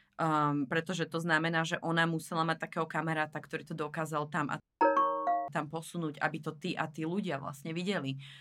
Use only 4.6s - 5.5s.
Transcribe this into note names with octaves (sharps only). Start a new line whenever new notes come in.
D#4 A#4 C#5 A#5
C#6
F5